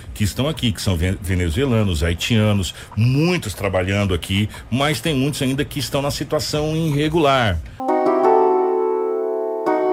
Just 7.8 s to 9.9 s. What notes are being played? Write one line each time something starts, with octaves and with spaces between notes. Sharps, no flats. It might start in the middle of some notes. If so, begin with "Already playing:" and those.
Already playing: C4
D#4 F#4
E4 G4
F#4 A4
D#4 F#4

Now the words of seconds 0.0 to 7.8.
Que estão aqui, que são ven- venezuelanos, haitianos, muitos trabalhando aqui, mas tem muitos ainda que estão na situação irregular.